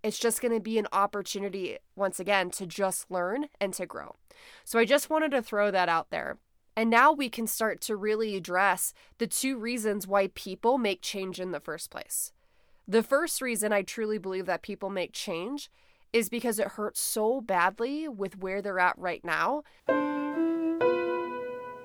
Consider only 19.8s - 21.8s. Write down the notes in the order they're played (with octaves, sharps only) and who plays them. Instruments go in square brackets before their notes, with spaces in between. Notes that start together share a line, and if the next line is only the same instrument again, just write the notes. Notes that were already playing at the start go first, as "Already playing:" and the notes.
[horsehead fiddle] D4 [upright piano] C5
[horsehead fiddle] E4
[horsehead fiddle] F4 [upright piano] B4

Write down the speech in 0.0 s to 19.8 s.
It's just going to be an opportunity, once again, to just learn and to grow. So I just wanted to throw that out there. And now we can start to really address the two reasons why people make change in the first place. The first reason I truly believe that people make change is because it hurts so badly with where they're at right now